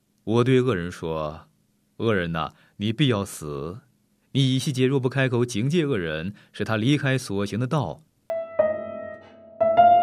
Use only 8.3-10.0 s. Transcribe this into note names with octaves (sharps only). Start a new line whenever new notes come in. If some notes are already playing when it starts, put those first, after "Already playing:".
Already playing: E5
D#5
E5
F5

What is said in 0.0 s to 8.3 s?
：“我对恶人说，恶人呐，你必要死。”你以西结若不开口警戒恶人，使他离开所行的道，